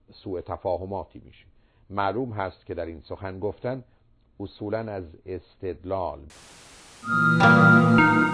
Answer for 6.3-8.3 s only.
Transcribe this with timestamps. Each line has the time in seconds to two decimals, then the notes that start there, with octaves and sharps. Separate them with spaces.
7.04 A#2 E3 D#6 F6
7.40 G3 A#3
7.98 D#4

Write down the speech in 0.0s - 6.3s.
سوء تفاهماتی میشه. معلوم هست که در این سخن گفتن اصولا از استدلال